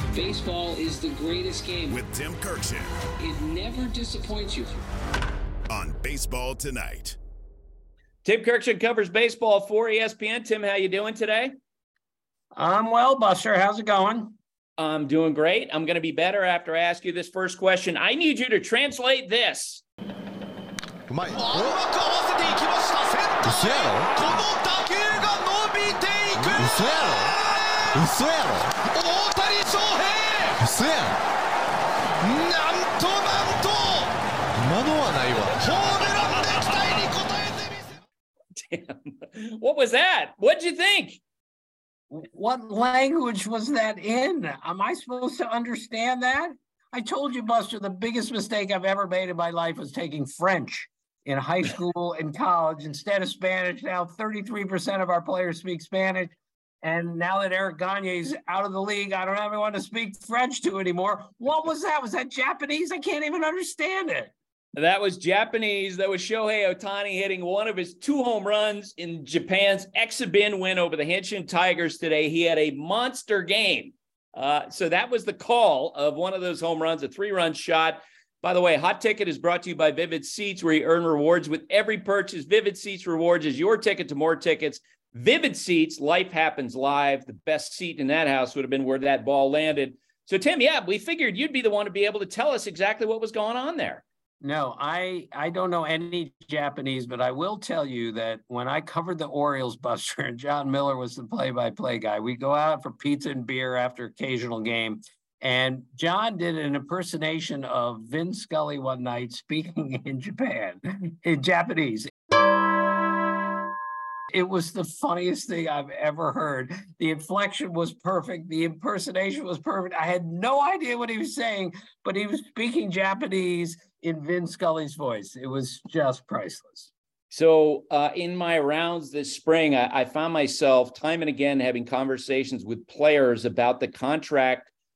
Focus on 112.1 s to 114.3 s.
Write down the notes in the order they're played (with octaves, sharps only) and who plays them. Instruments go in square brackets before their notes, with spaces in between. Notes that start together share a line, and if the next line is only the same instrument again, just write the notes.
[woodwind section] G3 E4 [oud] D5 [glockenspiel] A#5 C6 G#6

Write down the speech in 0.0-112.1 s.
Baseball is the greatest game. With Tim Kurkjian. It never disappoints you. On Baseball Tonight. Tim Kurkjian covers baseball for ESPN. Tim, how you doing today? I'm well, Buster. How's it going? I'm doing great. I'm going to be better after I ask you this first question. I need you to translate this. うまい。うまく合わせていきました。センターへ。この打球が伸びていく。嘘やろ。嘘やろ。大谷翔平。嘘やん。なんとなんと。今のはないわ。ホームランで期待に応えてみせ。Damn. What was that? What'd you think? What language was that in? Am I supposed to understand that? I told you, Buster, the biggest mistake I've ever made in my life was taking French in high school and college instead of Spanish. Now 33% of our players speak Spanish. And now that Eric Gagne's out of the league, I don't have anyone to speak French to anymore. What was that? Was that Japanese? I can't even understand it. That was Japanese. That was Shohei Ohtani hitting one of his two home runs in Japan's Exibin win over the Hanshin Tigers today. He had a monster game. Uh, so that was the call of one of those home runs, a three run shot. By the way, Hot Ticket is brought to you by Vivid Seats, where you earn rewards with every purchase. Vivid Seats Rewards is your ticket to more tickets. Vivid Seats, life happens live. The best seat in that house would have been where that ball landed. So, Tim, yeah, we figured you'd be the one to be able to tell us exactly what was going on there. No, I I don't know any Japanese, but I will tell you that when I covered the Orioles, Buster and Jon Miller was the play-by-play guy. We go out for pizza and beer after occasional game, and John did an impersonation of Vin Scully one night speaking in Japan, in Japanese.